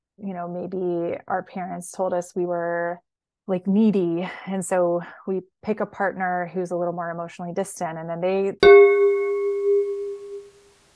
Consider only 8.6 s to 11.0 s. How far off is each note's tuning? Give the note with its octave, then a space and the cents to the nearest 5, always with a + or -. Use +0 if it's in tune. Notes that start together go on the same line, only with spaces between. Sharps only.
G4 +45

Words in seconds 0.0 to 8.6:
you know maybe our parents told us we were like needy. And so we pick a partner who's a little more emotionally distant and then they